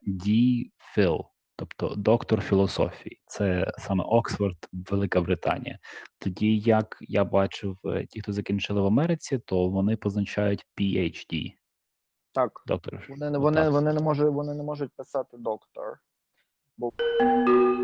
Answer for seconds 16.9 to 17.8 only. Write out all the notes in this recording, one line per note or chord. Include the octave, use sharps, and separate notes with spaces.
A#4
B3
F#4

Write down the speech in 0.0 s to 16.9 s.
D. Phil, тобто доктор філософії. Це саме Оксфорд, Велика Британія. Тоді, як я бачив, е, ті, хто закінчили в Америці, то вони позначають PhD, Так. доктор. Вони, вони, вони, не можуть, вони не можуть писати доктор, бо